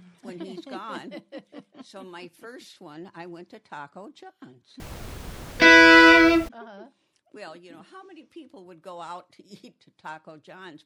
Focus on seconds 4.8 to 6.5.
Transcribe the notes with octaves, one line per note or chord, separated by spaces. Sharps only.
E4 B4